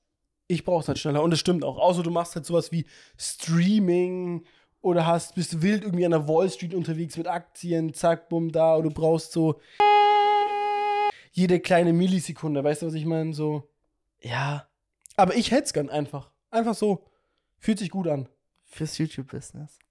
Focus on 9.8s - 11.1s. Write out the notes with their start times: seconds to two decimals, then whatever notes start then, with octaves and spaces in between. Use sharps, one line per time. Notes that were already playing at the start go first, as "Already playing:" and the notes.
Already playing: G#4
10.50 G#4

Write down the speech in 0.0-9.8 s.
ich brauch's halt schneller. Und das stimmt auch. Außer du machst halt sowas wie Streaming oder hast, bist wild irgendwie an der Wall Street unterwegs mit Aktien, zack, bumm, da. Und du brauchst so